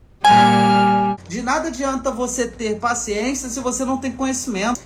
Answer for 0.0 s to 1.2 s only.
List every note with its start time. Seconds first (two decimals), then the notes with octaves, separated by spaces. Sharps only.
0.25 A#2 G3 G#5 F6